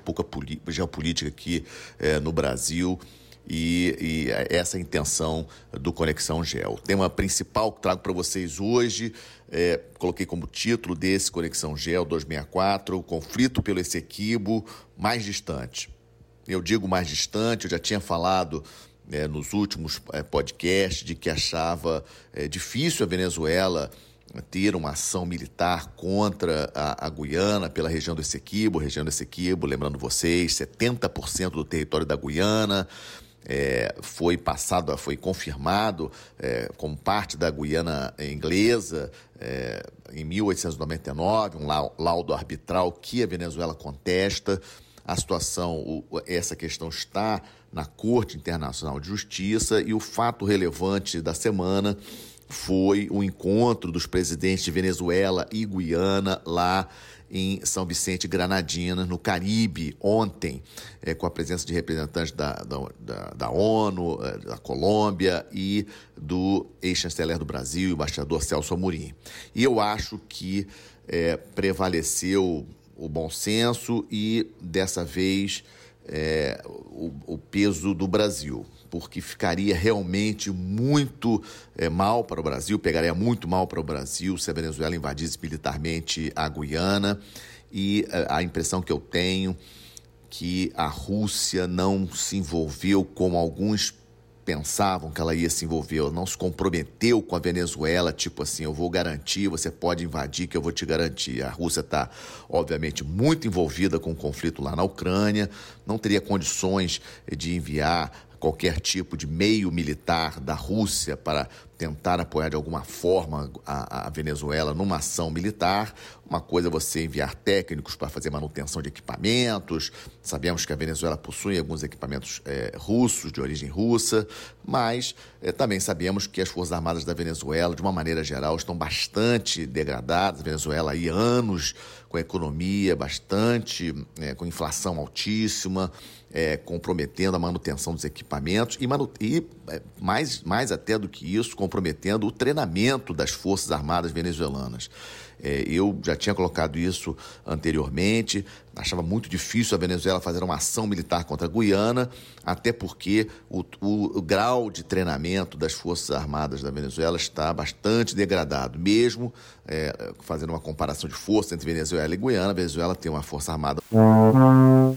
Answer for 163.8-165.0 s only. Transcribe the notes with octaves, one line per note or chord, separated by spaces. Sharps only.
A2
C3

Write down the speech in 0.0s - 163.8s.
pouca geopolítica aqui é, no Brasil. E, e, essa é intenção do Conexão Gel. O tema principal que trago para vocês hoje, é, coloquei como título desse Conexão Gel 264, o conflito pelo Essequibo mais distante. Eu digo mais distante, eu já tinha falado é, nos últimos é, podcasts de que achava é, difícil a Venezuela ter uma ação militar contra a, a, Guiana pela região do Essequibo, região do Essequibo, lembrando vocês, 70% do território da Guiana é, foi passado, foi confirmado é, como parte da Guiana inglesa é, em 1899, um laudo arbitral que a Venezuela contesta a situação, essa questão está na Corte Internacional de Justiça e o fato relevante da semana foi o encontro dos presidentes de Venezuela e Guiana lá em São Vicente Granadina, no Caribe, ontem, é, com a presença de representantes da, da, da ONU, é, da Colômbia e do ex-chanceler do Brasil, embaixador Celso Amorim. E eu acho que é, prevaleceu o bom senso e, dessa vez, é, o, o, peso do Brasil, porque ficaria realmente muito é, mal para o Brasil, pegaria muito mal para o Brasil se a Venezuela invadisse militarmente a Guiana. E é, a impressão que eu tenho que a Rússia não se envolveu como alguns pensavam que ela ia se envolver, ela não se comprometeu com a Venezuela, tipo assim, eu vou garantir, você pode invadir que eu vou te garantir. A Rússia está, obviamente, muito envolvida com o conflito lá na Ucrânia, não teria condições de enviar qualquer tipo de meio militar da Rússia para tentar apoiar de alguma forma a, a, Venezuela numa ação militar. Uma coisa é você enviar técnicos para fazer manutenção de equipamentos. Sabemos que a Venezuela possui alguns equipamentos é, russos, de origem russa, mas é, também sabemos que as Forças Armadas da Venezuela, de uma maneira geral, estão bastante degradadas. A Venezuela aí anos com a economia bastante, é, com inflação altíssima, é, comprometendo a manutenção dos equipamentos e, manu e é, mais, mais até do que isso, comprometendo o treinamento das Forças Armadas venezuelanas. É, eu já tinha colocado isso anteriormente, achava muito difícil a Venezuela fazer uma ação militar contra a Guiana, até porque o, o, o grau de treinamento das Forças Armadas da Venezuela está bastante degradado. Mesmo é, fazendo uma comparação de força entre Venezuela e Guiana, a Venezuela tem uma Força Armada